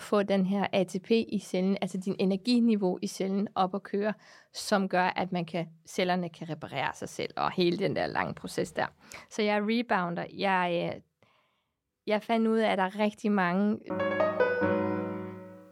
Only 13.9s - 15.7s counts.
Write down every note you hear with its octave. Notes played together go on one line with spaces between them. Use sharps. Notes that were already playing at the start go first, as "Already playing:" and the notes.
Already playing: G#2 F#3
C#5
C#5
D#5
B4
G#2 F#3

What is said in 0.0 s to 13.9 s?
få den her ATP i cellen, altså din energiniveau i cellen, op at køre, som gør, at man kan, cellerne kan reparere sig selv, og hele den der lange proces der. Så jeg er rebounder. Jeg øh, jeg fandt ud af, at der er rigtig mange